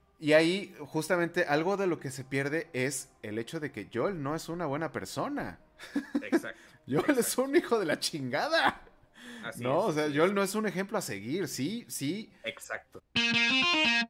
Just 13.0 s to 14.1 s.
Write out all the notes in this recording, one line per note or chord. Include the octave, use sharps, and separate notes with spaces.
A#3
A#3
C4
F4
D#4
A#3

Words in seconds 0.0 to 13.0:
Y ahí justamente algo de lo que se pierde es el hecho de que Joel no es una buena persona. Exacto. Joel es un hijo de la chingada no, o sea, Joel no es un ejemplo a seguir, sí, sí. Exacto.